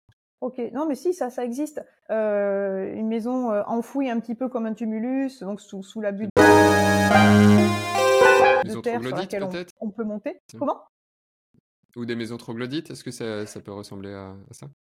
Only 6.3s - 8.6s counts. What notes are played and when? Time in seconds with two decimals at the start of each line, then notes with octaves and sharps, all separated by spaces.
6.37 G2 D#4 G#4 B4 D#5 G#5
7.11 G#2 G#3 F5 G5
7.58 F4
7.95 G4 C5
8.21 B4 A5
8.40 C5 G5 G#5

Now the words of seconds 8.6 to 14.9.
de terre sur laquelle on, peut monter. Comment? Ou des maisons troglodytes, est-ce que ça, ça, peut ressembler à, ça?